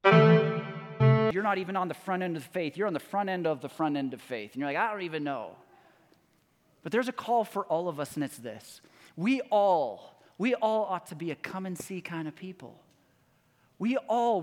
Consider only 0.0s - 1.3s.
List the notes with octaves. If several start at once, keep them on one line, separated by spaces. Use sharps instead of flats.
G3
E3 A3
D3
E3
C3 A3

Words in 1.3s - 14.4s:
you're not even on the front end of faith, you're on the front end of the front end of faith. And you're like, I don't even know. But there's a call for all of us, and it's this. We all, we all ought to be a come and see kind of people. We all,